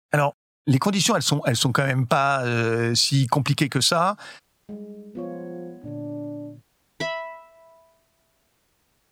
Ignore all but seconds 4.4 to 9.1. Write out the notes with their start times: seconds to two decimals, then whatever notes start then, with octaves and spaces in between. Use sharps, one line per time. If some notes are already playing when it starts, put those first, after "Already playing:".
4.69 G3 G#3
5.15 F3 B3 F4 C#5
5.84 A#2 D3 D4
7.00 E5 B5